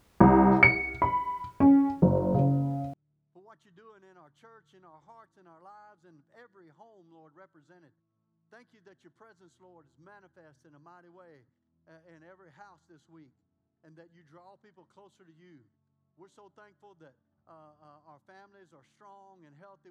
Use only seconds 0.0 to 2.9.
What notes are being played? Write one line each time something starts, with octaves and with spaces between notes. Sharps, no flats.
C2
C#7
B5
C#4
F#1
C#3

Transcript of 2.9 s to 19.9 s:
for what you're doing in our church, in our hearts, in our lives, in every home, Lord, represented. Thank you that your presence, Lord, is manifest in a mighty way uh, in every house this week and that you draw people closer to you. We're so thankful that uh, uh, our families are strong and healthy.